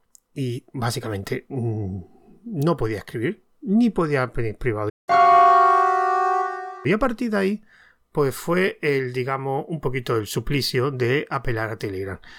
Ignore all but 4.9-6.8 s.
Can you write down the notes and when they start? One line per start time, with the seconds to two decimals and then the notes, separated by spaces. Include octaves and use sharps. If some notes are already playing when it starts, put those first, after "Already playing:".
5.09 F#4 G4 F5 C#6 F6